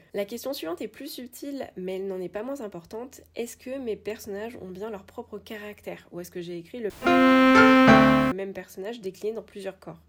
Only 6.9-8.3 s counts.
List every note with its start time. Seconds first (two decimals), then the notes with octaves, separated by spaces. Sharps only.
7.06 C4 F4
7.55 A4 F6
7.87 D2 A3 G5